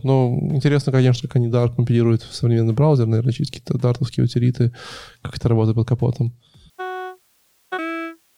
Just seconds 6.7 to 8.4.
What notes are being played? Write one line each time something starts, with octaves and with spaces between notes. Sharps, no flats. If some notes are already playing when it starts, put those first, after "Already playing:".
F#4
F#4
E4